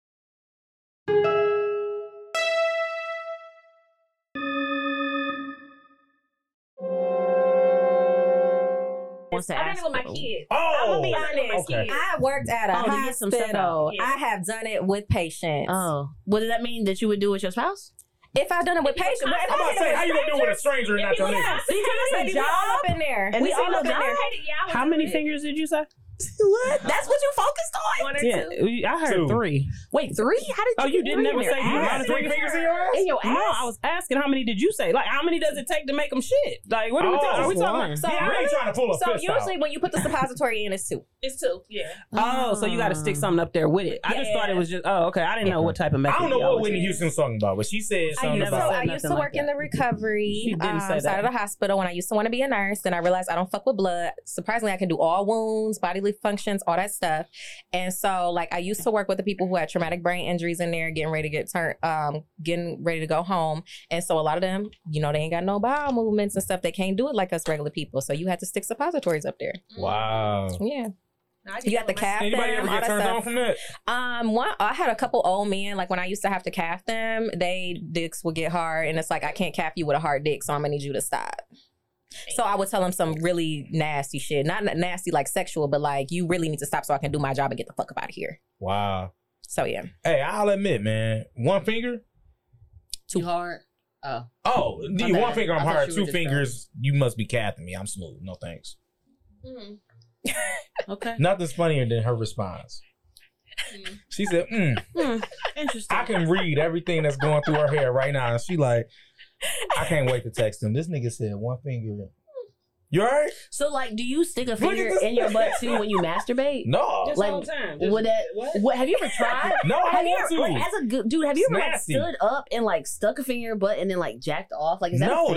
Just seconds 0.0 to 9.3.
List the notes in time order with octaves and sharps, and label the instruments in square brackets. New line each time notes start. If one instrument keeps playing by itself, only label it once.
[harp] G#4
E5
[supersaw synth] E5
[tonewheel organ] C#4 D#6 A6
[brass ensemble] F#3 G3 A3 C4 F#4 C5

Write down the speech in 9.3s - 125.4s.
wants I did ask it with my people. kids. Oh, I'm gonna be honest. Okay. I worked at a Oh, to get some stuff hospital. Yeah. I have done it with patients. Oh, what does that mean that you would do with your spouse? If I've done it with If you patients, was but if I'm about to say, how you gonna do it with a stranger and not you your was nigga? asked- because It's a we job. up in there. And we all ain't up in there. Yeah, How many fingers did you say? What? That's what you focused on? One or Yeah, two. I heard Two. three. Wait, three? How did you? Oh, you didn't never in your say you had Three fingers in your ass? in your ass. No, I was asking how many did you say? Like, how many does it take to make them shit? Like, what are we Oh, talking? Are we just talking? About? So, Yeah, I ain't trying to pull a so fist usually out. when you put the suppository in, it's two. It's two. Yeah. Oh, so you got to stick something up there with it. I just thought it was just. Oh, okay. I didn't know what type of method. I don't know what Whitney using. Houston was talking about, but she said I something used, to, about. said I used to work in the recovery She didn't um, side of the hospital when I used to want to be a nurse. Then I realized I don't fuck with blood. Surprisingly, I can do all wounds, bodily functions, all that stuff. And so, like, I used to work with the people who had traumatic brain injuries in there, getting ready to get turned, um, getting ready to go home. And so, a lot of them, you know, they ain't got no bowel movements and stuff. They can't do it like us regular people. So you had to stick suppositories up there. Wow. Yeah, No, you that got the with calf Anybody them, ever all get that turned stuff. on from that? Um, one I had a couple old men. Like when I used to have to calf them, they dicks would get hard, and it's like I can't calf you with a hard dick, so I'm gonna need you to stop. So I would tell him some really nasty shit, not nasty like sexual, but like you really need to stop so I can do my job and get the fuck up out of here. Wow. So yeah, Hey, I'll admit, man, one finger. Too hard. Oh, Oh, My the one bad. finger I'm I hard. Two just fingers, you must be capping me. I'm smooth. No thanks. Mm. okay. Nothing's funnier than her response. Mm. She said, mm, Interesting. I can read everything that's going through her hair right now. And she like, I can't wait to text him. This nigga said one finger. You alright? So, like, do you stick a finger in your butt too when you masturbate? No. This Like, whole time. Would that? what? What have you ever tried? No, I Have don't you ever, to. like, as a good dude, have you It's ever like stood up and like stuck a finger in your butt and then like jacked off? Like, is that No, a thing?